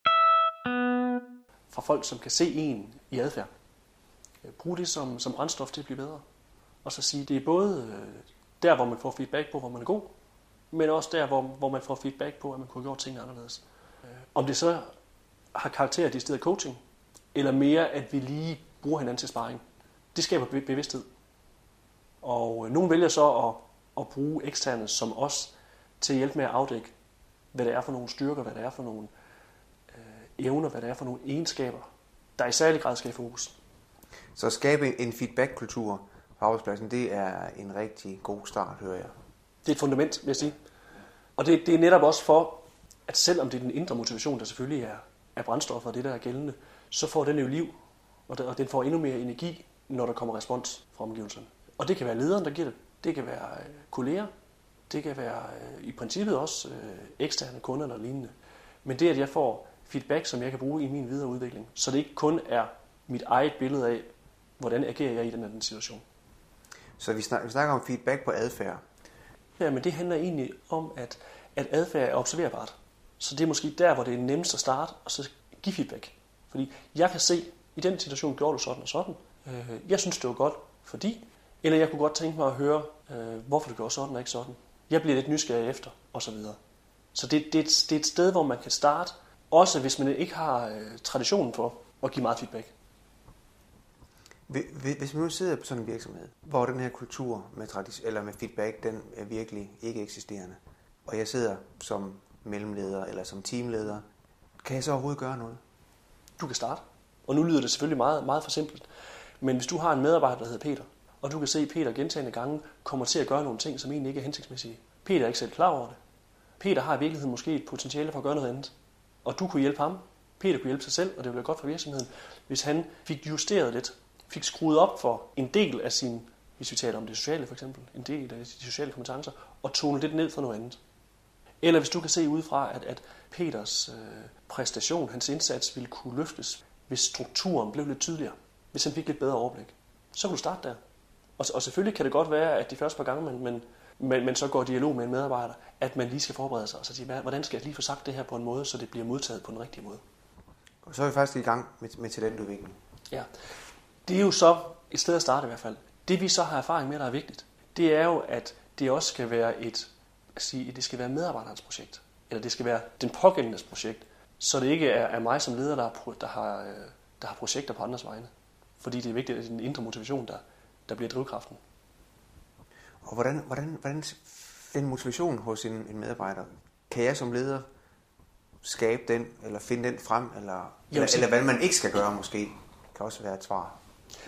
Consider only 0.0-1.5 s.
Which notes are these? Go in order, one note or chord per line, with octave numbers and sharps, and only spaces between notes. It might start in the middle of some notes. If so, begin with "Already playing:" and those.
E5
B3